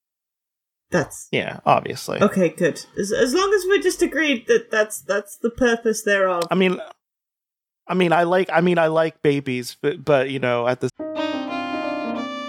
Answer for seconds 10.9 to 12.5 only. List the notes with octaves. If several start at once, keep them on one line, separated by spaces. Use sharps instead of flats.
D#4
D4 D#4
C4
C4 F4
D#4
D4
A#3
C4 D5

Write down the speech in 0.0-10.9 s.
that's yeah, obviously. okay. Good. As, as long as we're just agreed that that's that's the purpose thereof. I mean, I mean, I like, I mean, I like babies, but, but you know, at the